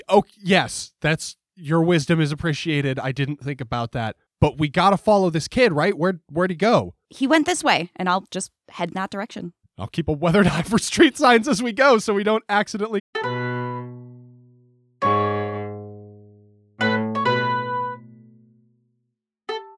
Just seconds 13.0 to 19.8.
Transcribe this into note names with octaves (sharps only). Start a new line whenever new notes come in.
A4
B2 B4
G#2 C#5
A2 B4
C#5
B2 B4
A4